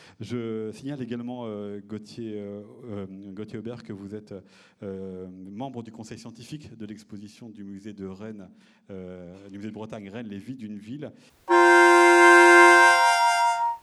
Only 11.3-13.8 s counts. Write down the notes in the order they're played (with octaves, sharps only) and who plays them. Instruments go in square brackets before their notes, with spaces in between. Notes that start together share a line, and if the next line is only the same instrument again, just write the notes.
[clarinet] F4 [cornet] C5 [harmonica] F5 G5 [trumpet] A#5